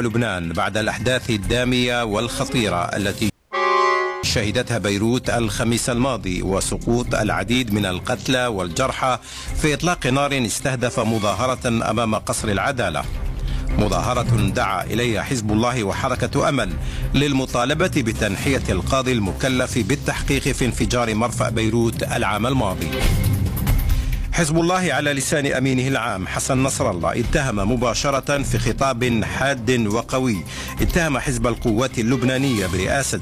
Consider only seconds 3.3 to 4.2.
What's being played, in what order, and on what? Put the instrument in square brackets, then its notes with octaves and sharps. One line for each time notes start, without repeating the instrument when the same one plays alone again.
[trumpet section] G#3 C6 [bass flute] F#4 [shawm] G4 [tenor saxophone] C#5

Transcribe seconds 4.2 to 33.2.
شهدتها بيروت الخميس الماضي وسقوط العديد من القتلى والجرحى في إطلاق نار استهدف مظاهرة أمام قصر العدالة. مظاهرة دعا إليها حزب الله وحركة أمل للمطالبة بتنحية القاضي المكلف بالتحقيق في انفجار مرفأ بيروت العام الماضي. حزب الله على لسان أمينه العام حسن نصر الله اتهم مباشرة في خطاب حاد وقوي. اتهم حزب القوات اللبنانيه برئاسة